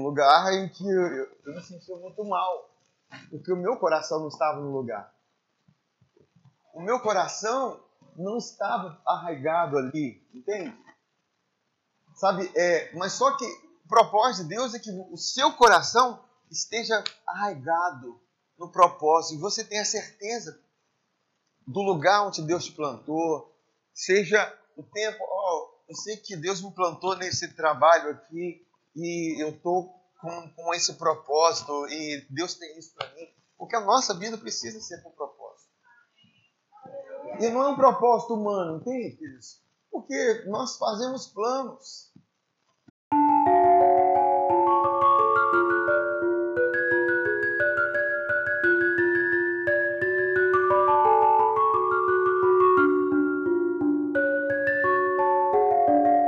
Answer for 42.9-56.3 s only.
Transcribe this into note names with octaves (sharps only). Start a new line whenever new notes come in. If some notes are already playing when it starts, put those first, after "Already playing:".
D4 A5
G#5
F#4 F5
F5
C#5 F#5
F#5
C#5 G#5
F4 A5
C#6
C#5 D6
C#6
A4 D6
F6
F4 F6
F#6
D5
F4
B4 F#6
G#6
F4 G#6
F#6
G#4 G#6
G#6
D5 F#6
F6
D5 G#6
D5 F#6
G#6
F4 F#6
G#6
F4 A6
G#6
F4 A6
D5 G#6
F#4 A6
G#6
F#4 F#6
D6
D5 B5
A5
A4 G#5
A5
A4 B5
C#6
F#4 D6
F6
F#4 F#6
D6
F#4 B5
C#6
D4 F6
D4
F4
D4
C#5 F#6
C#5 G#6
A6
F#4 C#6
C#5 A5
G#4 F#5
F5
D4 D5
F5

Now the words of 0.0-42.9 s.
lugar em que eu, eu, eu me sentia muito mal, porque o meu coração não estava no lugar. O meu coração não estava arraigado ali, entende? Sabe, é, mas só que o propósito de Deus é que o seu coração esteja arraigado no propósito e você tenha certeza do lugar onde Deus te plantou, seja o tempo, oh, eu sei que Deus me plantou nesse trabalho aqui e eu estou com, com esse propósito e Deus tem isso para mim, porque a nossa vida precisa ser com propósito. E não é um propósito humano, entende, queridos? Porque nós fazemos planos.